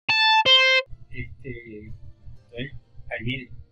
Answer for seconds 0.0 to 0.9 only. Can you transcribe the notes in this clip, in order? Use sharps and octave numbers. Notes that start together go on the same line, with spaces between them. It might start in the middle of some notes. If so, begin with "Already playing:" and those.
A5
C5